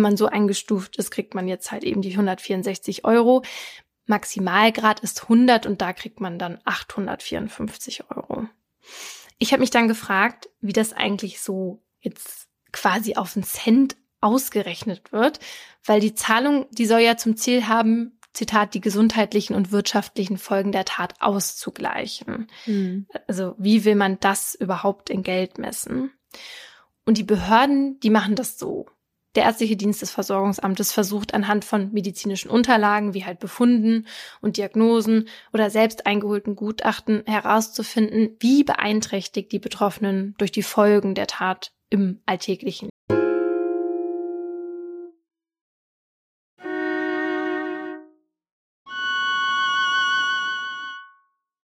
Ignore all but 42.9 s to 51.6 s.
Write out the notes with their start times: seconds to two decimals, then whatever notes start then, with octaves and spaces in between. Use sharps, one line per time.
43.10 E4 F4 G#4 C5
46.63 D#4 F#4
48.93 C#6 F#6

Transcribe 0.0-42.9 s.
man so eingestuft ist, kriegt man jetzt halt eben die 164 Euro. Maximalgrad ist 100 und da kriegt man dann 854 Euro. Ich habe mich dann gefragt, wie das eigentlich so jetzt quasi auf den Cent ausgerechnet wird, weil die Zahlung, die soll ja zum Ziel haben, Zitat, die gesundheitlichen und wirtschaftlichen Folgen der Tat auszugleichen. Also wie will man das überhaupt in Geld messen? Und die Behörden, die machen das so. Der ärztliche Dienst des Versorgungsamtes versucht anhand von medizinischen Unterlagen wie halt Befunden und Diagnosen oder selbst eingeholten Gutachten herauszufinden, wie beeinträchtigt die Betroffenen durch die Folgen der Tat im alltäglichen